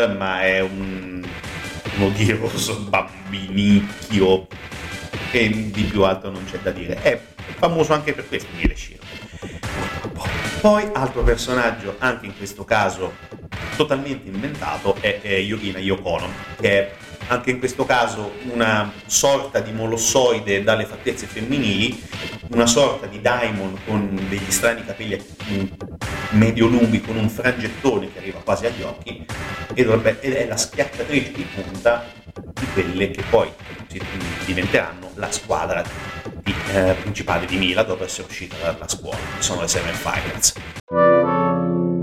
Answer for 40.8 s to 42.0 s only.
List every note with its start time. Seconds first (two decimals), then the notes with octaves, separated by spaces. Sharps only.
40.91 F2 C#3 F3 B4 D5
41.22 A4 C#5